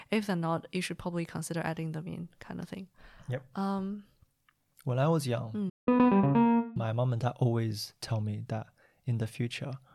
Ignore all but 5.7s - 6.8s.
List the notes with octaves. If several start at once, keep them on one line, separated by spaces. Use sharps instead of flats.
B3
B3
G3
C#3
A#3